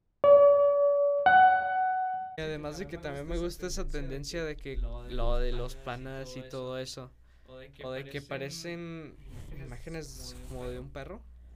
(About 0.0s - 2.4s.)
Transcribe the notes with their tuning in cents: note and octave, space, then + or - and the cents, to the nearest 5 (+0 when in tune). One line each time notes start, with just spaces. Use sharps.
D5 -45
F#5 +15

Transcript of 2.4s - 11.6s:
además de que también me gusta esa tendencia de que lo de los panas y todo eso. o de que parecen imágenes como de un perro.